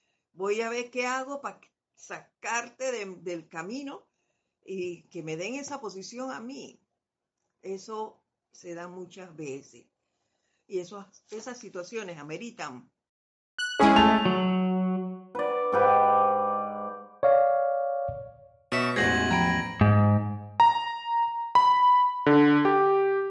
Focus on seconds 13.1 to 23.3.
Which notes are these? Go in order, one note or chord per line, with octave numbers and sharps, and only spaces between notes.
F#6
G#3 C#4 E4 G#4 G#5
A3 A5 F7
F#3
B4 D5
G#2 G4 B4
C#5 D5 F5
B2 C#5 E5
A1 E2 G#3 F#4 C5 G#6 A#6 F#7
F3 G5 A#5 B5 G#6 D7
G#2
A#5
B5
D3
G4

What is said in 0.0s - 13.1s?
Voy a ver qué hago para sacarte del camino y que me den esa posición a mí. Eso se da muchas veces. Y esas situaciones ameritan